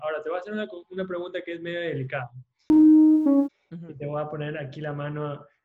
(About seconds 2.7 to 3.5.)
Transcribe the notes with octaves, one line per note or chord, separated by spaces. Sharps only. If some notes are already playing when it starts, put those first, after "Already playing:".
Already playing: D#4
C#4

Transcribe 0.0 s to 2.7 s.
Ahora, te voy a hacer una, una pregunta que es medio delicada.